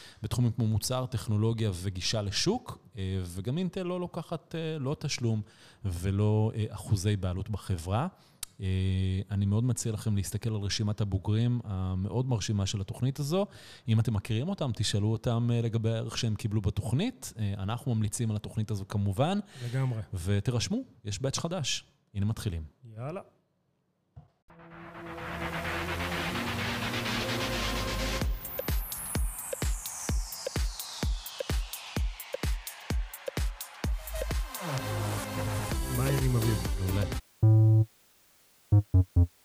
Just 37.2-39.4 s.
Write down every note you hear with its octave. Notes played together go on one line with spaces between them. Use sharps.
A2
G#2
F#2
F2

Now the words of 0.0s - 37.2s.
בתחומים כמו מוצר, טכנולוגיה וגישה לשוק, אה, וגם אינטל לא לוקחת אה, לא תשלום ולא אה, אחוזי בעלות בחברה. אני מאוד מציע לכם להסתכל על רשימת הבוגרים המאוד מרשימה של התוכנית הזו. אם אתם מכירים אותם, תשאלו אותם לגבי הערך שהם קיבלו בתוכנית. אנחנו ממליצים על התוכנית הזו כמובן. לגמרי. ותירשמו, יש באץ' חדש. הנה מתחילים. יאללה. מעולה.